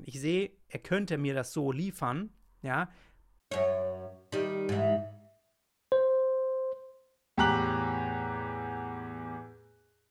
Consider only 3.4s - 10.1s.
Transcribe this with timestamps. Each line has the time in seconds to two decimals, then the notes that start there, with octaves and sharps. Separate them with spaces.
3.51 F#2 C#5
4.32 D#3 G3
4.69 G#2 E3
5.92 C5
7.37 E2 A2 G4 A#5 F#6 F#7